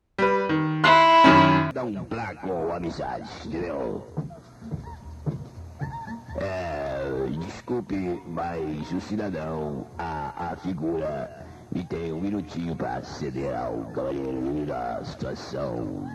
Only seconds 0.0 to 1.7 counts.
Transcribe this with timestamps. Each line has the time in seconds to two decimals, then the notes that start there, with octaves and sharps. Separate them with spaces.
0.18 G3 B4
0.49 D#3
0.84 E4 C6 F#6 C7
1.24 F#2 D#3 C#4